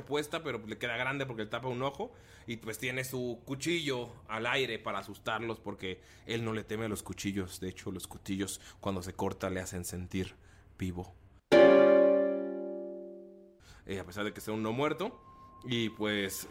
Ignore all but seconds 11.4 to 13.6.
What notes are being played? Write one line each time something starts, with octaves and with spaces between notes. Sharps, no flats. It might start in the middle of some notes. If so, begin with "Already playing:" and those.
G3 C#4 F4 D5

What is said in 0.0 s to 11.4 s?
puesta, pero le queda grande porque le tapa un ojo. Y pues tiene su cuchillo al aire para asustarlos porque él no le teme a los cuchillos. De hecho, los cuchillos cuando se corta le hacen sentir vivo.